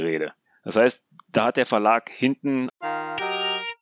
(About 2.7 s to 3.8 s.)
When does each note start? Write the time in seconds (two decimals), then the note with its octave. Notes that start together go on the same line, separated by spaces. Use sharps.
2.81 D#3 F4 F5
3.18 F#3 G4 A#4 D#5